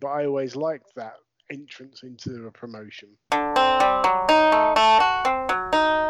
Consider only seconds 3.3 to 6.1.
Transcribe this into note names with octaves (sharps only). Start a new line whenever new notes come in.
D3
C4
G3
F#3
D#4
A3
A3
F#4
C4
F#3
D#4